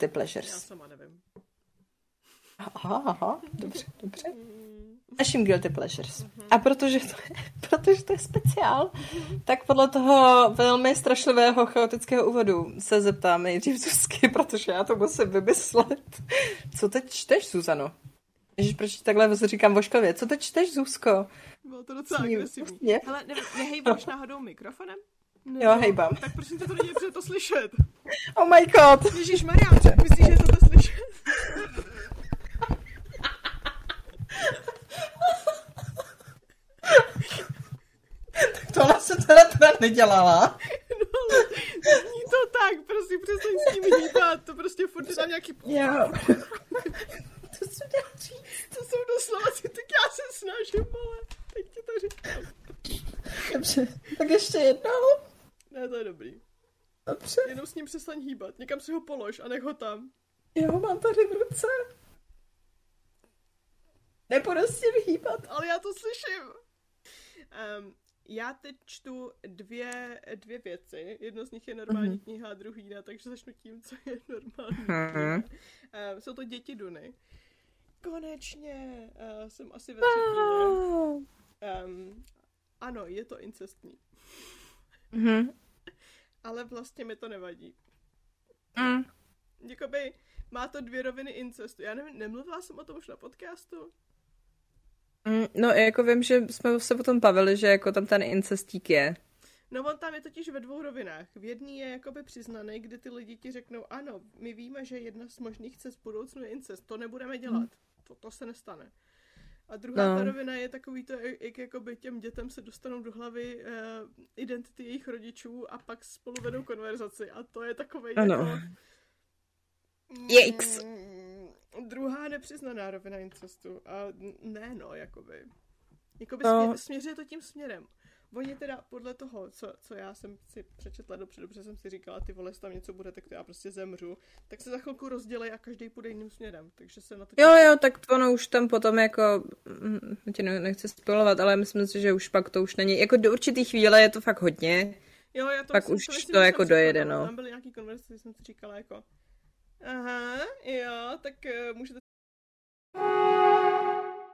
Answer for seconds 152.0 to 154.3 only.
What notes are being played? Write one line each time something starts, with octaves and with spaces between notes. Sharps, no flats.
F#4 G#4